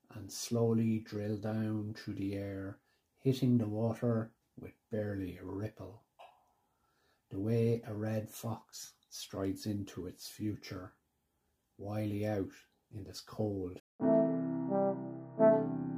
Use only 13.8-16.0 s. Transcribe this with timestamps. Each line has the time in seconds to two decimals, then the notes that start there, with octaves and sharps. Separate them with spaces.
14.01 C2 C3 E3 A3
14.70 G3
15.39 E2 C3 G3 A3 D4